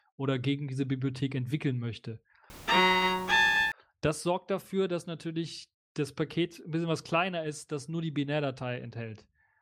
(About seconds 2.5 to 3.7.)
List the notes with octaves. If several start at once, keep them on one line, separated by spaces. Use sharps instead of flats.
F#3 A#5
G#5 A5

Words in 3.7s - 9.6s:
Das sorgt dafür, dass natürlich das Paket ein bisschen was kleiner ist, das nur die Binärdatei enthält.